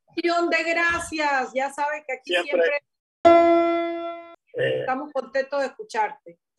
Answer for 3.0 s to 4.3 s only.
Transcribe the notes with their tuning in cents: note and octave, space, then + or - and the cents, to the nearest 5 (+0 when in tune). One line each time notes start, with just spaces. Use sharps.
E4 +45